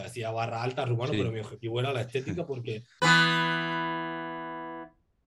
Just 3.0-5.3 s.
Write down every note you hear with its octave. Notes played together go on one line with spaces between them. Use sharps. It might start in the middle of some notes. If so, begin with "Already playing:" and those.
E3 B3 B4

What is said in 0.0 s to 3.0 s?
Hacía barra alta rumano, pero mi objetivo era la estética porque